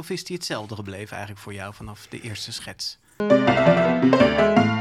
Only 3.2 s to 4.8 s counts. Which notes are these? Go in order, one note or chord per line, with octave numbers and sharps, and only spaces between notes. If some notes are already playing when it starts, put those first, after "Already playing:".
Already playing: G#3
C3 D5
C2 F5
E5
F3 D5
E5
B3
C3
C5
D2 D5
G#3 E5
A2 F5